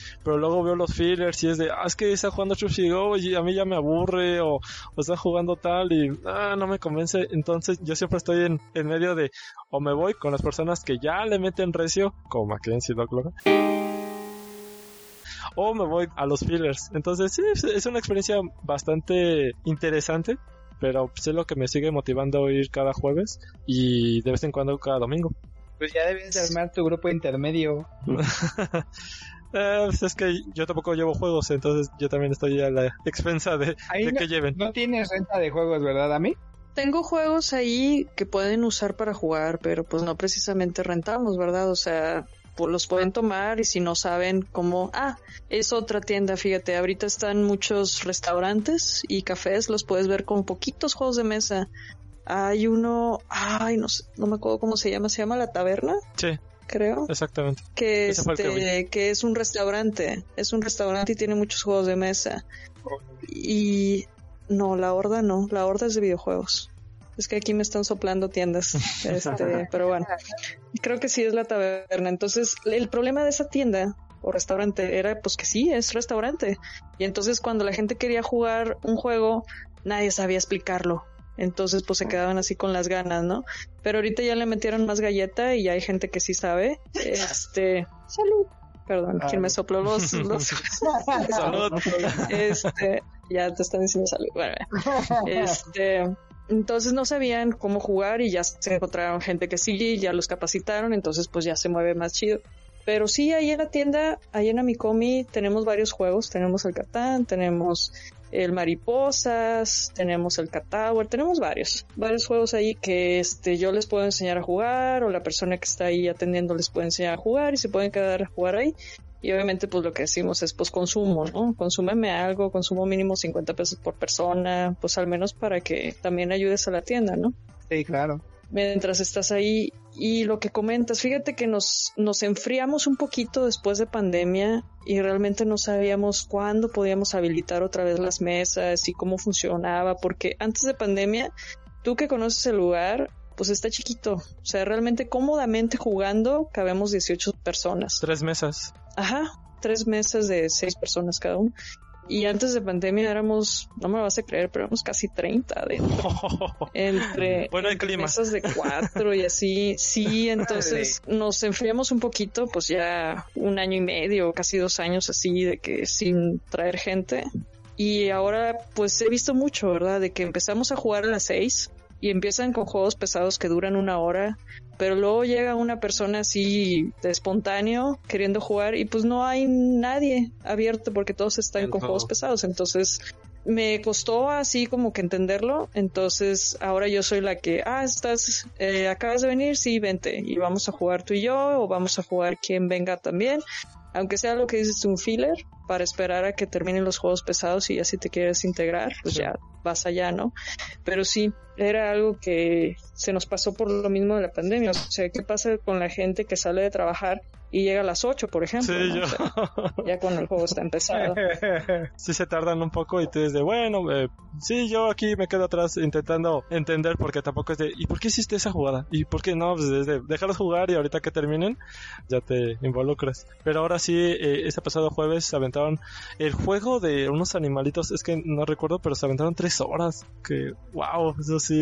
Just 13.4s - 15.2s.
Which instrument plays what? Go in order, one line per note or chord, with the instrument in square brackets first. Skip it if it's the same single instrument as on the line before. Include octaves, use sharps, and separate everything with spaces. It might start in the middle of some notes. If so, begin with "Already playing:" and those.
[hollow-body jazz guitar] G#3 D#4 G4